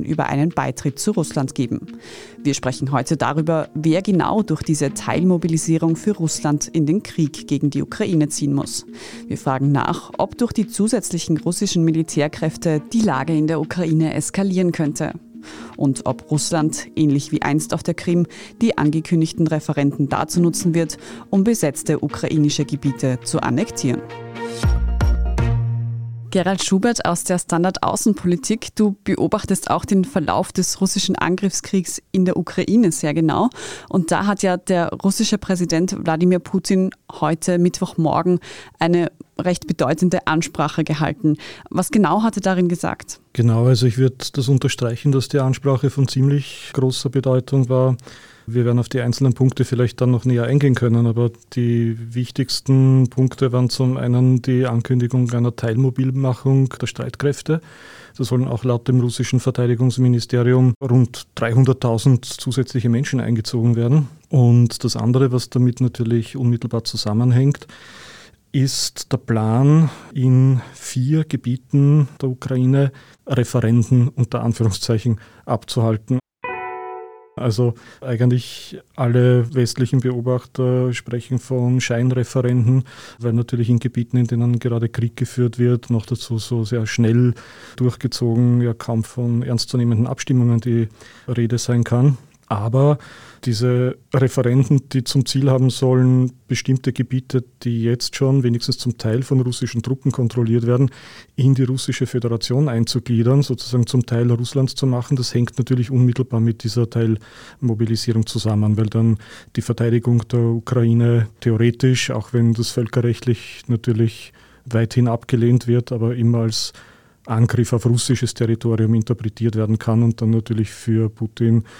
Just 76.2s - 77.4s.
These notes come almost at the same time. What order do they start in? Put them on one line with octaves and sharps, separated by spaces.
B4 F#4 A4